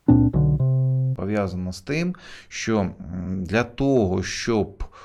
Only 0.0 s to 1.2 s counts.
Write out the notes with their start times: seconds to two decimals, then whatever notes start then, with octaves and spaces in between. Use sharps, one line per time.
0.08 C#2 A#2 C4 D4
0.34 B1 D3
0.60 C3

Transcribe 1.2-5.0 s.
Пов'язано з тим, що для того, щоб